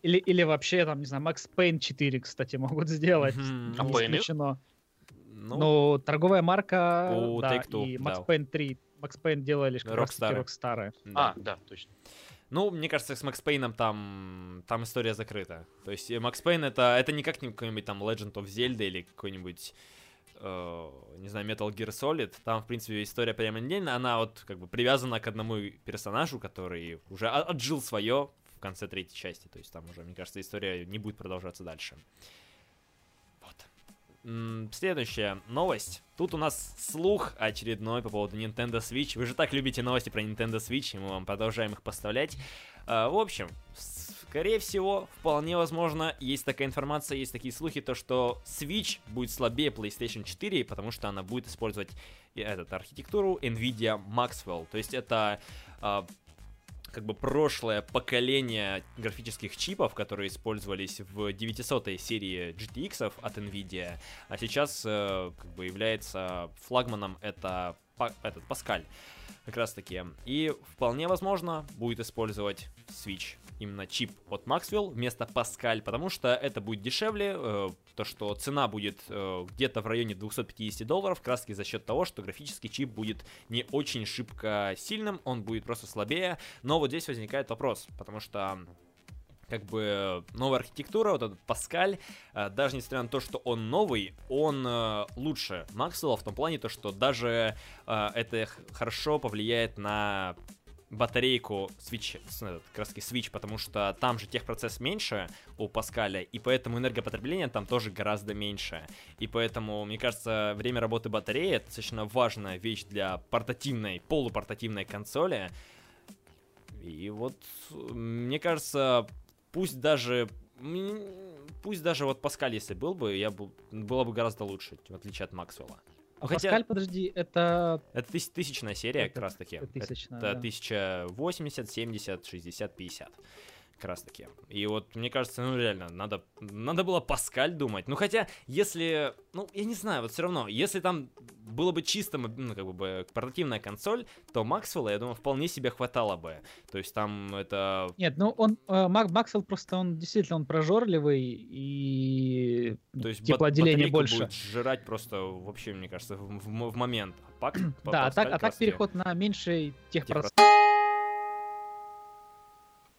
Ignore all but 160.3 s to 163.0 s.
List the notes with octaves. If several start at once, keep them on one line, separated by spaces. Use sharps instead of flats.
G#4 D#5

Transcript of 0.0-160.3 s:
Или, или вообще, там, не знаю, Max Payne 4, кстати, могут сделать. Мгм. А Payne? исключено. Ну, Ну, торговая марка, У да, Take-Two, и Max да. Payne 3. Max Payne делали как Rockstar. Rockstar. да. А, да, точно. Ну, мне кажется, с Макс Пейном там, там история закрыта. То есть Макс Пейн это, это не как какой-нибудь там Legend of Zelda или какой-нибудь э, не знаю, Metal Gear Solid, там, в принципе, история прямо отдельно, она вот как бы привязана к одному персонажу, который уже отжил свое в конце третьей части, то есть там уже, мне кажется, история не будет продолжаться дальше. Вот. Следующая новость. Тут у нас слух очередной по поводу Nintendo Switch. Вы же так любите новости про Nintendo Switch, и мы вам продолжаем их поставлять. А, в общем, скорее всего, вполне возможно, есть такая информация, есть такие слухи, то что Switch будет слабее PlayStation 4, потому что она будет использовать и этот, архитектуру NVIDIA Maxwell. То есть это а, как бы прошлое поколение графических чипов, которые использовались в 900 серии GTX от Nvidia, а сейчас э, как бы является флагманом это этот Паскаль как раз таки. И вполне возможно будет использовать Switch именно чип от Maxwell вместо Pascal, потому что это будет дешевле, э, то что цена будет э, где-то в районе 250 долларов, таки за счет того, что графический чип будет не очень шибко сильным, он будет просто слабее, но вот здесь возникает вопрос, потому что как бы новая архитектура, вот этот Паскаль, э, даже несмотря на то, что он новый, он лучше Максвелла в том плане, то, что даже это хорошо повлияет на батарейку Switch, этот, как раз Switch, потому что там же техпроцесс меньше у Паскаля, и поэтому энергопотребление там тоже гораздо меньше. И поэтому, мне кажется, время работы батареи это достаточно важная вещь для портативной, полупортативной консоли. И вот, мне кажется, пусть даже... Пусть даже вот Паскаль, если был бы, я бы, было бы гораздо лучше, в отличие от Максвелла. А Хотя- Паскаль, подожди, это... Это тыс- тысячная серия, Это- как раз таки. это тысячная, Это да. 1080, 70, 60, 50. Как раз таки. И вот, мне кажется, ну реально, надо, надо было Паскаль думать. Ну хотя, если, ну я не знаю, вот все равно, если там было бы чисто, ну как бы портативная консоль, то Максвелла, я думаю, вполне себе хватало бы. То есть там это Нет, ну он, э, Мак- Максвелл просто, он действительно, он прожорливый и То есть теплоотделение батарейку больше. будет жрать просто вообще, мне кажется, в, в- в момент. Пак- по- Да, а так, а так переход на меньший техпроцесс.